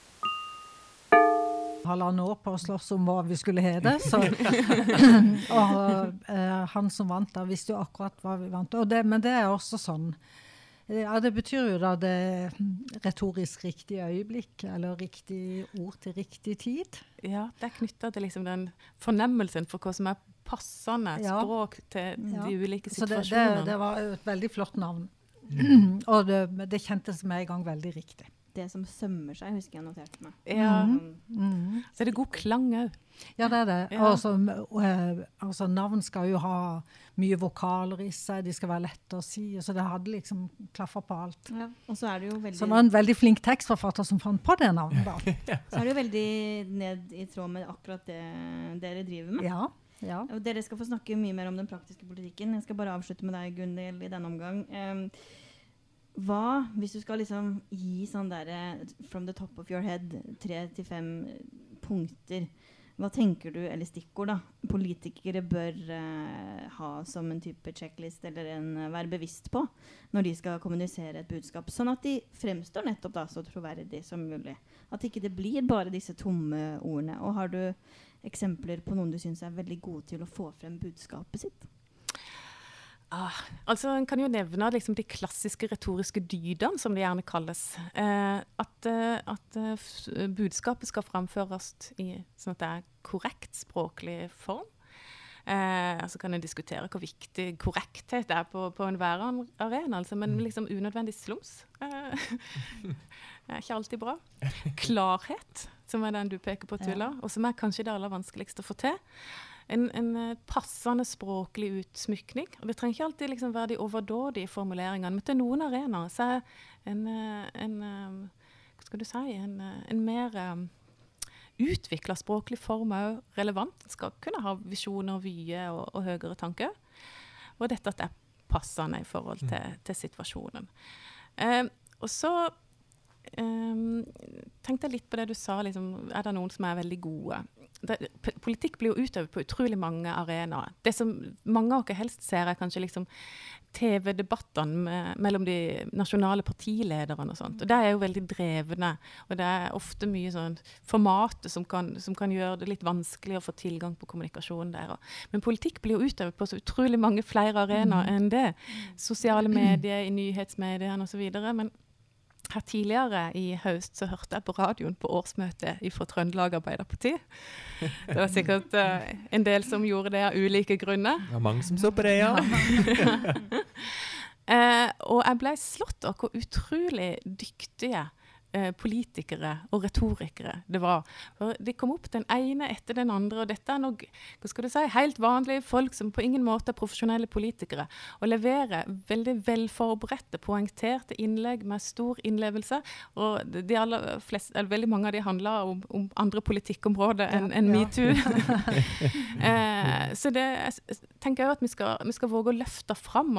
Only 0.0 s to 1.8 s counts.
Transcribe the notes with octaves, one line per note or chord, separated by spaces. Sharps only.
D#6 F7
D#4 G#4 A4 F5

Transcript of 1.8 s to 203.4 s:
halvannet år på å slåss om hva vi skulle hete. og uh, han som vant da, visste jo akkurat hva vi vant. Det, men det er også sånn ja, Det betyr jo da det retorisk riktige øyeblikk, eller riktig ord til riktig tid. Ja, det er knytta til liksom den fornemmelsen for hva som er passende ja. språk til ja. de ulike situasjonene. Så det, det, det, var et veldig flott navn. Mm. Og det, det kjentes med en gang veldig riktig. Det som sømmer seg, husker jeg noterte meg. Ja. Mm. Mm. Så er det god klang òg. Ja, det er det. Ja. Også, uh, altså, navn skal jo ha mye vokaler i seg, de skal være lette å si. Så det hadde liksom klaffa på alt. Ja. Og så er det jo veldig... Så det var en veldig flink tekstforfatter som fant på det navnet. da. så er det jo veldig ned i tråd med akkurat det dere driver med. Ja. Ja. Dere skal få snakke mye mer om den praktiske politikken. Jeg skal bare avslutte med deg, Gunhild, i denne omgang. Um, hva, hvis du skal liksom gi sånn derre from the top of your head, tre til fem punkter hva tenker du, eller stikkord, da, politikere bør eh, ha som en type checklist eller en, uh, være bevisst på når de skal kommunisere et budskap? Sånn at de fremstår nettopp da så troverdig som mulig. At ikke det blir bare disse tomme ordene. Og har du eksempler på noen du syns er veldig gode til å få frem budskapet sitt? Ah, altså En kan jo nevne liksom, de klassiske retoriske dydene, som det gjerne kalles. Eh, at, eh, at uh, budskapet skal framføres i sånn at det er korrekt språklig form. Eh, altså kan en diskutere hvor viktig korrekthet er på, på enhver arena, altså, men mm. liksom unødvendig slums eh, er ikke alltid bra. Klarhet, som er den du peker på, Tulla, og som er kanskje det aller vanskeligste å få til en, en, eh, passende språklig utsmykning. Og det trenger ikke alltid liksom være de overdådige formuleringene, men til noen arenaer så er en, eh, en, eh, Hva skal du si En, en mer utvikla språklig form òg relevant. En skal kunne ha visjoner, vyer og, og høyere tanker. Og dette at det er passende i forhold til, mm. til situasjonen. Eh, og så um, tenkte jeg litt på det du sa. Liksom, er det noen som er veldig gode? det, politikk blir jo utøvd på utrolig mange arenaer. Det som mange av oss helst ser, er kanskje liksom TV-debattene mellom de nasjonale partilederne og sånt. Og det er jo veldig drevne. Og det er ofte mye sånn formatet som kan, som kan gjøre det litt vanskelig å få tilgang på kommunikasjon der. Men politikk blir jo utøvd på så utrolig mange flere arenaer mm. enn det. Sosiale medier, i nyhetsmediene osv. Men her tidligere i høst så hørte jeg på radioen på årsmøtet fra Trøndelag Arbeiderparti. Det var sikkert uh, en del som gjorde det av ulike grunner. Det var mange som så på det, ja. uh, og jeg ble slått av hvor utrolig dyktige politikere og retorikere det var. For de kom opp den ene etter den andre, og dette er nok hva skal du si, helt vanlige folk som på ingen måte er profesjonelle politikere, og leverer veldig velforberedte, poengterte innlegg med stor innlevelse. Og de aller fleste, eller veldig mange av de handler om, om andre politikkområder enn en Ja. metoo. eh, så det jeg tenker jeg at vi skal, vi skal våge å løfte fram